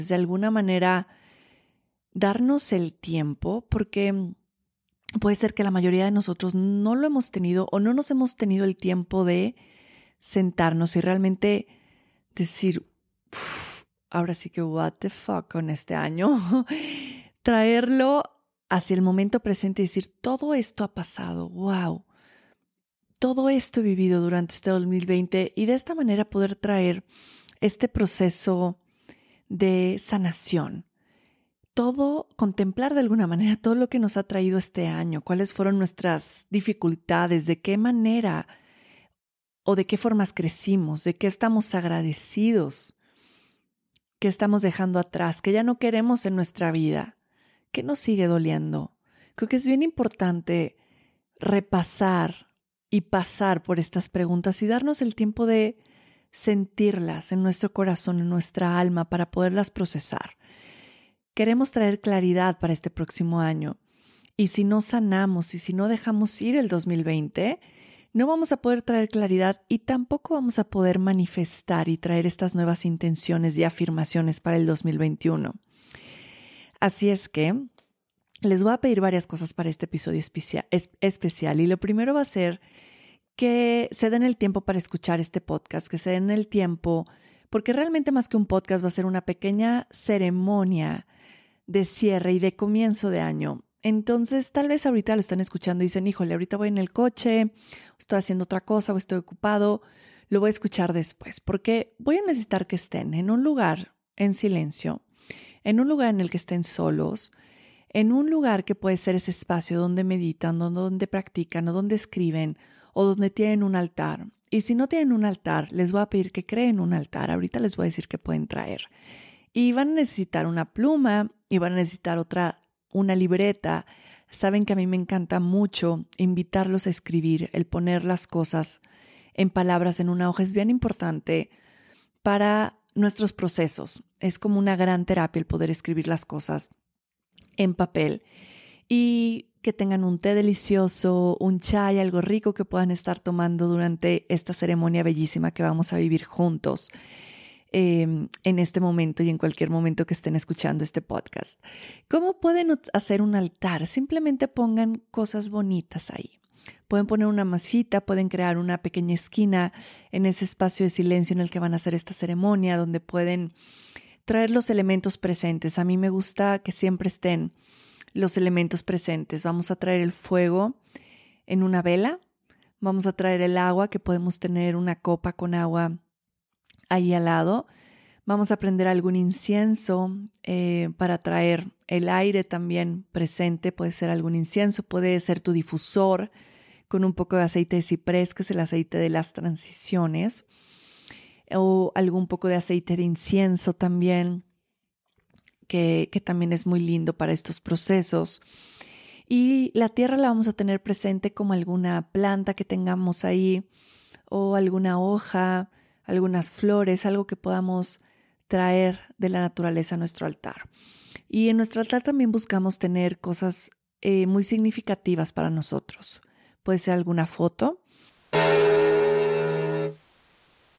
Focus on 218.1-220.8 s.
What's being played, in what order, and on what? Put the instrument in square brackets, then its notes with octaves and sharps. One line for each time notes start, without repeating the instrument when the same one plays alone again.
[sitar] D#2 G#4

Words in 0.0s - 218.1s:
Es de alguna manera darnos el tiempo porque puede ser que la mayoría de nosotros no lo hemos tenido o no nos hemos tenido el tiempo de sentarnos y realmente decir, ahora sí que what the fuck con este año, traerlo hacia el momento presente y decir, todo esto ha pasado, wow, todo esto he vivido durante este 2020 y de esta manera poder traer este proceso de sanación. Todo, contemplar de alguna manera todo lo que nos ha traído este año, cuáles fueron nuestras dificultades, de qué manera o de qué formas crecimos, de qué estamos agradecidos, qué estamos dejando atrás, que ya no queremos en nuestra vida, qué nos sigue doliendo. Creo que es bien importante repasar y pasar por estas preguntas y darnos el tiempo de sentirlas en nuestro corazón, en nuestra alma, para poderlas procesar. Queremos traer claridad para este próximo año. Y si no sanamos y si no dejamos ir el 2020, no vamos a poder traer claridad y tampoco vamos a poder manifestar y traer estas nuevas intenciones y afirmaciones para el 2021. Así es que les voy a pedir varias cosas para este episodio especial y lo primero va a ser que se den el tiempo para escuchar este podcast, que se den el tiempo, porque realmente más que un podcast va a ser una pequeña ceremonia de cierre y de comienzo de año. Entonces, tal vez ahorita lo están escuchando y dicen, híjole, ahorita voy en el coche, estoy haciendo otra cosa o estoy ocupado, lo voy a escuchar después, porque voy a necesitar que estén en un lugar en silencio, en un lugar en el que estén solos, en un lugar que puede ser ese espacio donde meditan, donde practican o donde escriben o donde tienen un altar. Y si no tienen un altar, les voy a pedir que creen un altar. Ahorita les voy a decir que pueden traer. Y van a necesitar una pluma y van a necesitar otra, una libreta. Saben que a mí me encanta mucho invitarlos a escribir, el poner las cosas en palabras en una hoja es bien importante para nuestros procesos. Es como una gran terapia el poder escribir las cosas en papel. Y que tengan un té delicioso, un chai, algo rico que puedan estar tomando durante esta ceremonia bellísima que vamos a vivir juntos. em, en este momento y en cualquier momento que estén escuchando este podcast. ¿Cómo pueden hacer un altar? Simplemente pongan cosas bonitas ahí. Pueden poner una masita, pueden crear una pequeña esquina en ese espacio de silencio en el que van a hacer esta ceremonia, donde pueden traer los elementos presentes. A mí me gusta que siempre estén los elementos presentes. Vamos a traer el fuego en una vela, vamos a traer el agua, que podemos tener una copa con agua ahí al lado. Vamos a prender algún incienso eh, para traer el aire también presente. Puede ser algún incienso, puede ser tu difusor con un poco de aceite de ciprés, que es el aceite de las transiciones, o algún poco de aceite de incienso también, que, también es muy lindo para estos procesos. Y la tierra la vamos a tener presente como alguna planta que tengamos ahí, o alguna hoja, algunas flores, algo que podamos traer de la naturaleza a nuestro altar. Y en nuestro altar también buscamos tener cosas eh, muy significativas para nosotros. Puede ser alguna foto,